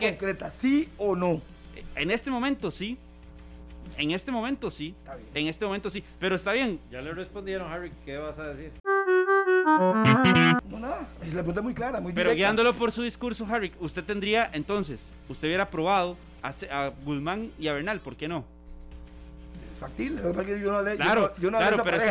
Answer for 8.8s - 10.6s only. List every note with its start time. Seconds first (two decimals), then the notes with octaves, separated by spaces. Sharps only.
8.87 G4
9.07 F#4
9.27 G4
9.46 F#4
9.66 D#4
9.79 F#3
9.92 A3
10.05 C3 A3
10.17 C4
10.25 F#3 B3
10.35 E3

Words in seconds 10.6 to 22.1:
No, nada. La pregunta es muy clara, muy Pero directa. guiándolo por su discurso, Harry, usted tendría entonces, usted hubiera probado a, Guzmán y a Bernal, ¿por qué no? Factible. Es que yo no hablé- yo Claro, no- yo no hablé claro, pero es que